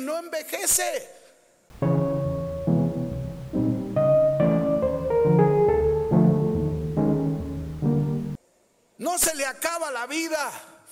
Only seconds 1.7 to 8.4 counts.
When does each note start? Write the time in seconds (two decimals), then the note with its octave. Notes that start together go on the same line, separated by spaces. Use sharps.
1.82 C#3 E3 C#5
2.25 E2
2.67 C3 E3 G#3 B3
3.11 C2
3.53 A#2 G3 C4 D#4
3.96 C#3 D#5
4.40 E3 A3 C#4 D5
4.82 D#2 C5
5.10 A#4
5.25 D3 F3
5.39 G#4
5.68 D2 A4
6.11 D3 F3 A3
6.54 D#2
6.97 D#3 G#3 C#4
7.39 D#2
7.82 D3 G3 A#3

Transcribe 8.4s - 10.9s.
No se le acaba la vida.